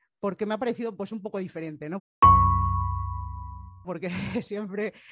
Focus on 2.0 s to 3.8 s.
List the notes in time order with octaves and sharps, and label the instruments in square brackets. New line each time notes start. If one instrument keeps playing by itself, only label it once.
[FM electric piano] C2 F#2 B5 [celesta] C#6